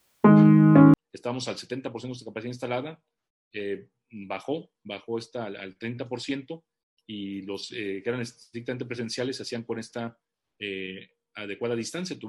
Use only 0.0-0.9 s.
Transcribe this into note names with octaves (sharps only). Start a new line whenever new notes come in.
D#3 G#3
C#4